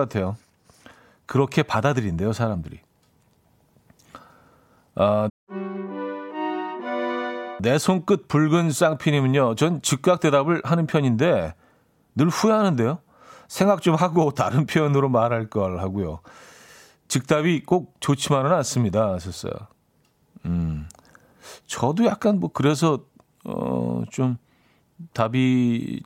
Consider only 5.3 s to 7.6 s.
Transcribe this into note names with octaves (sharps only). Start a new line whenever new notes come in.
G3 F#4
D4 B4
D#4 F#4 A#5
B3 F4 B4 D5 F#5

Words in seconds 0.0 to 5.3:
같아요. 그렇게 받아들인대요, 사람들이. 아,